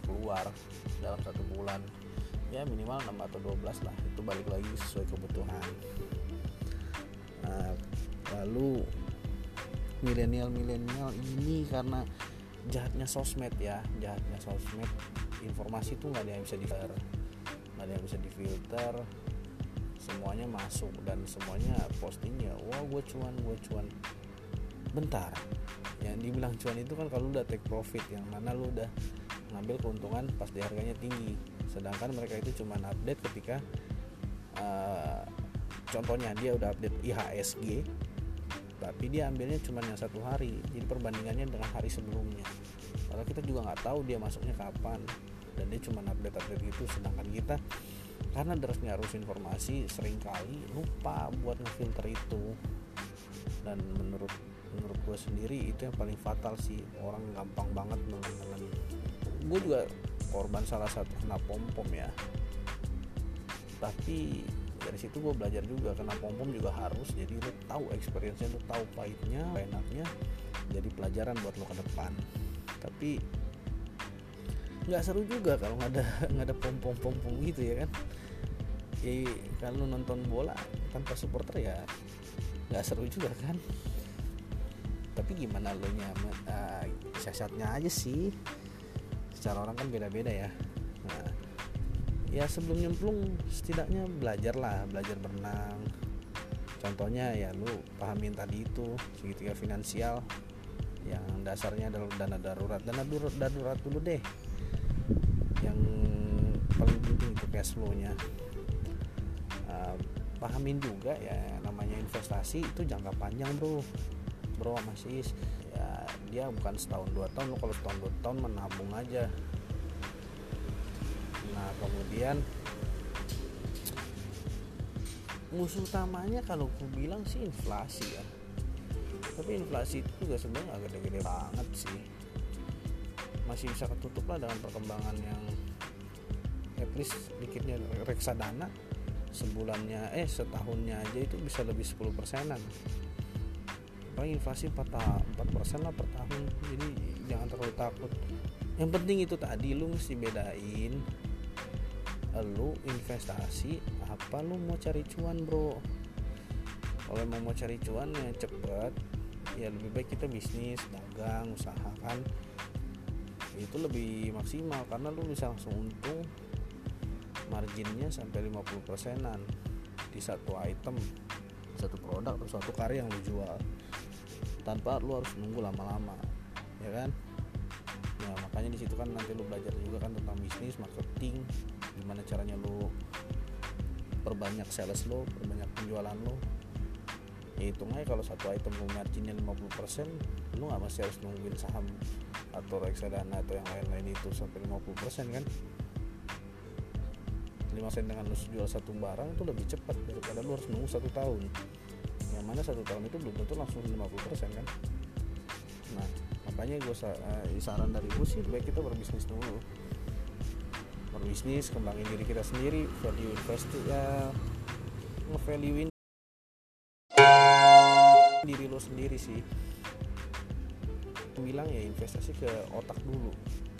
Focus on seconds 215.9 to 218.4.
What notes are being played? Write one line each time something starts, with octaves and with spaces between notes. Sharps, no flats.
C#3 F5